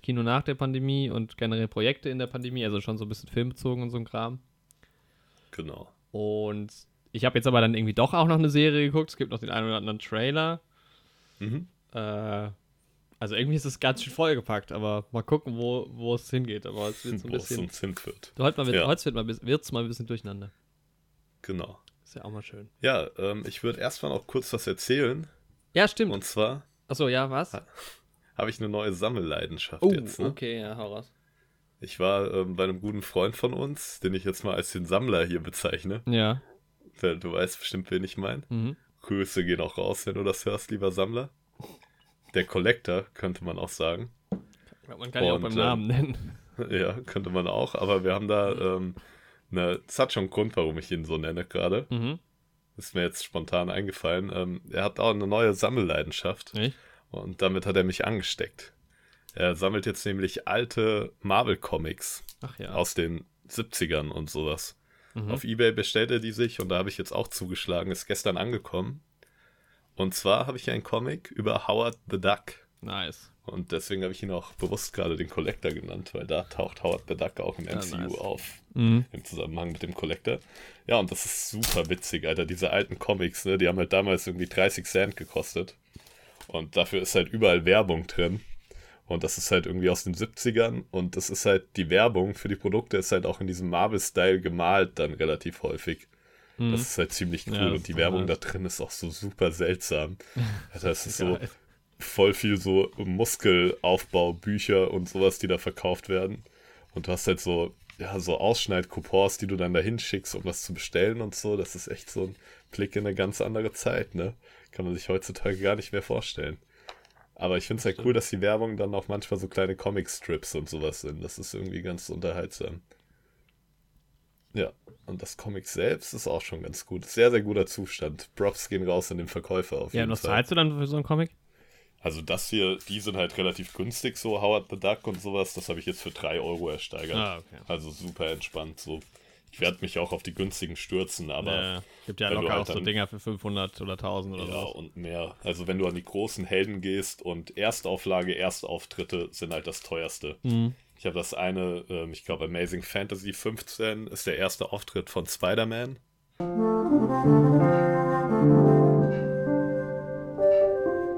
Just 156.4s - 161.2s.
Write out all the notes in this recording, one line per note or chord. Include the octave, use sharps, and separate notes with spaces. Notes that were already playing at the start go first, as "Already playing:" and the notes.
Already playing: F3
A3
F4
C3 D4
A3
C4
D3 A3
C4
D4
F3 C4
A3 C4
D3
F3 A3
G3
A3 C4
F4
G3 C5
C4
D4
G4 D5
G4
D5
C5
F4